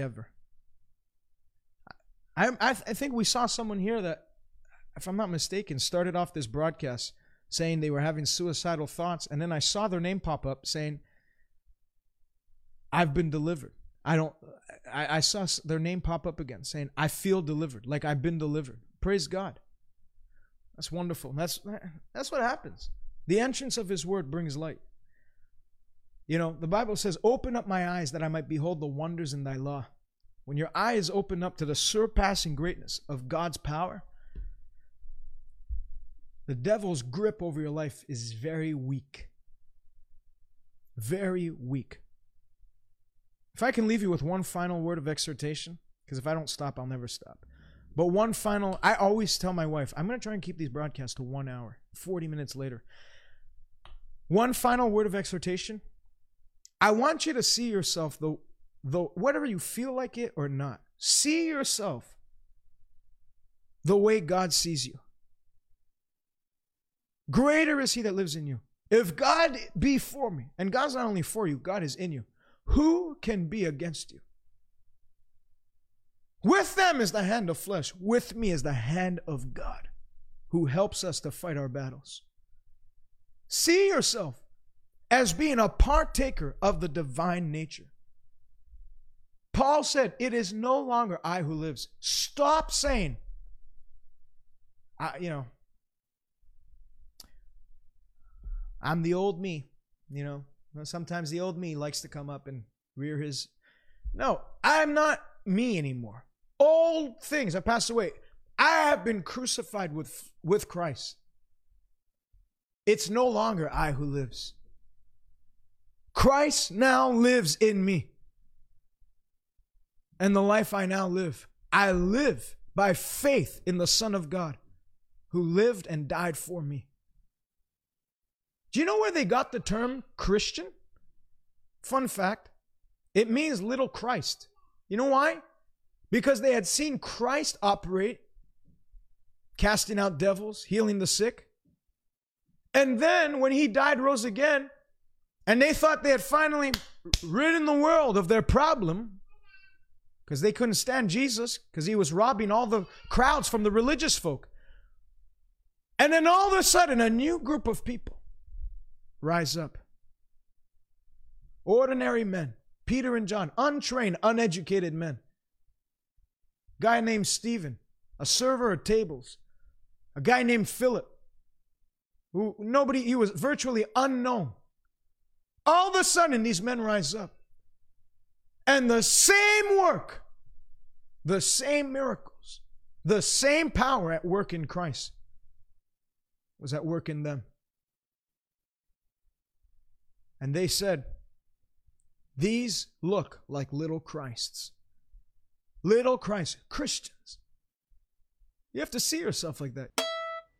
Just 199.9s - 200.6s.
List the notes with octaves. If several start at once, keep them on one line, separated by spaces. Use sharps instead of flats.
E5